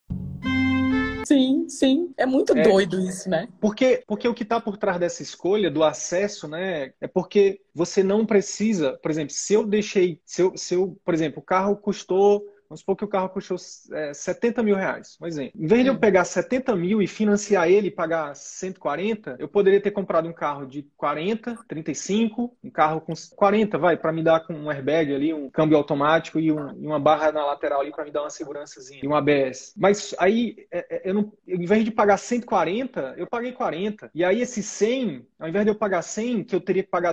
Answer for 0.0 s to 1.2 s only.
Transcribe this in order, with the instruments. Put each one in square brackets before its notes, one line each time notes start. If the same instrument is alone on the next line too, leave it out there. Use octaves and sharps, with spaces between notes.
[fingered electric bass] F2 C#3 F#3
[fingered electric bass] F#2 G3 A3 [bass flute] C4 [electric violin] C5 C6
[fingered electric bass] D1 [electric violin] A4